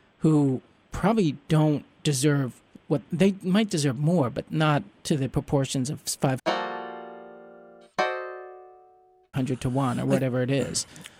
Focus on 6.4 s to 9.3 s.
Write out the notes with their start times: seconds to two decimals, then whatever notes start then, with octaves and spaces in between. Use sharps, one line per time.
6.46 F3 G3 A#3 F#4 A4
7.98 F#4 A4 C5 D5 D#5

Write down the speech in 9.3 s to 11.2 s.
hundred to one or whatever it is.